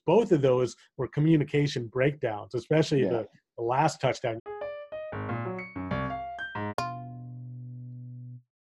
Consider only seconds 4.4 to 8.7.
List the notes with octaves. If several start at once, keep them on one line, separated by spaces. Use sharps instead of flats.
G#4
D5
D#5
G#1
A#2
F#3
C#7
F#2
C2
F5
G6
G#2
B2 B3 D4 F4